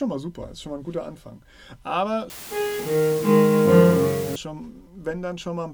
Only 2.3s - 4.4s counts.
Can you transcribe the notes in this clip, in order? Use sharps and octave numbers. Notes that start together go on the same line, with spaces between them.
G#4
D#3
D#3 G#3
F#2 F3
C#3